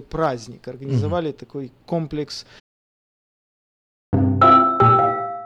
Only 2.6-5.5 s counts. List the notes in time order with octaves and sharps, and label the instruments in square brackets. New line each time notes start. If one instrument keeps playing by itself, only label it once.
[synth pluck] G2 C3
[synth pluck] C4 E4 F4 [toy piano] E6
[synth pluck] A#2 G4 [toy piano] E6
[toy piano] F5